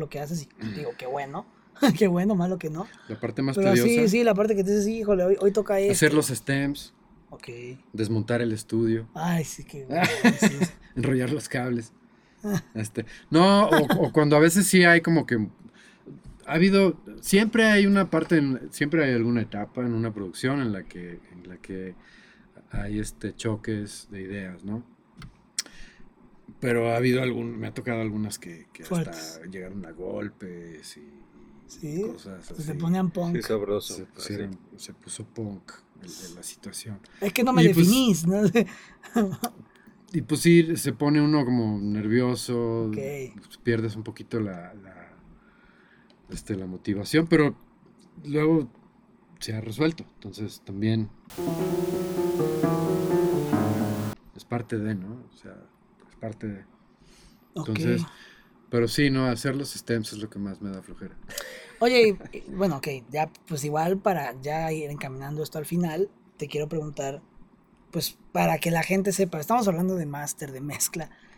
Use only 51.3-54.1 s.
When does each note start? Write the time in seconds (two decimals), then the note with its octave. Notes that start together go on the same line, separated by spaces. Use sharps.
51.38 F3
51.47 E3
51.59 F#3
51.69 F3
51.93 F#3
52.17 F3
52.39 D#3
52.63 E3
52.87 F#3
53.10 F3
53.33 D3
53.53 G#2
53.57 A2
53.80 G#2